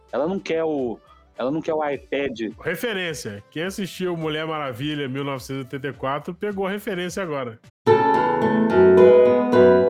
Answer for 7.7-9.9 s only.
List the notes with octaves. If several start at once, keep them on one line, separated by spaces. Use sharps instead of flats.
C#3 A4
E2
A3
F#2
G#3 B4
B3
F#2 B4